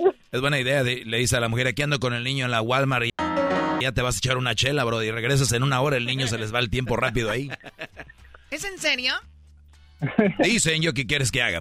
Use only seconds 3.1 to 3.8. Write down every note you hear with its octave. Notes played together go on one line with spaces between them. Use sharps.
F2 D#4
C#4
D#3 F#3
D#4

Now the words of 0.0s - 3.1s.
Es buena idea. de- le dice a la mujer, aquí ando con el niño en la Walmart y